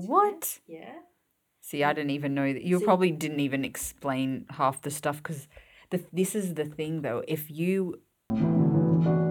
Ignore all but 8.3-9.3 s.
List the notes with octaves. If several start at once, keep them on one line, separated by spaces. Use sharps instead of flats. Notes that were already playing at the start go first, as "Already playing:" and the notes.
Already playing: A2
E3 B3 E4
A2 D3 F#3
E3 B3 E4
E3
D4 F#4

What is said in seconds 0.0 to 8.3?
it. What? Yeah. See, I didn't even know that. You See- probably didn't even explain half the stuff because the, this is the thing, though. If you,